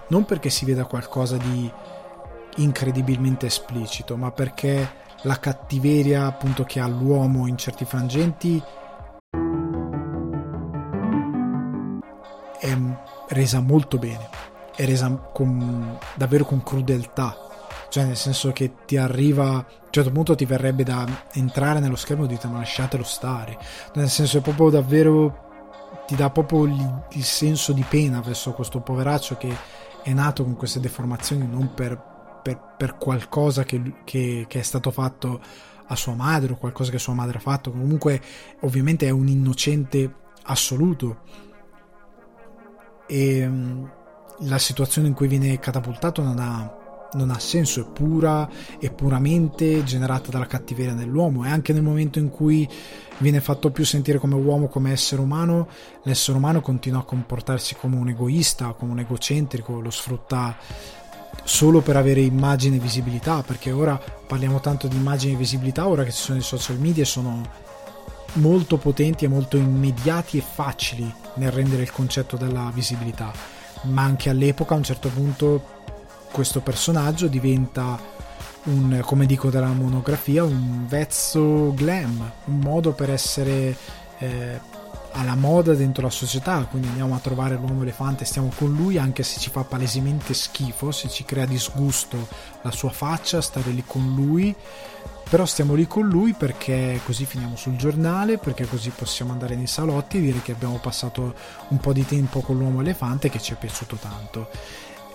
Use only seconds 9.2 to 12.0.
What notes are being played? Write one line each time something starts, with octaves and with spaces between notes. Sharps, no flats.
E2 E3
D3
E2
D3
E2
D3
E2
D3
G2 G3
A3
D3 D4
G2 B3
D3
G2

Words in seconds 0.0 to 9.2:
Non perché si veda qualcosa di incredibilmente esplicito ma perché la cattiveria appunto che ha l'uomo in certi frangenti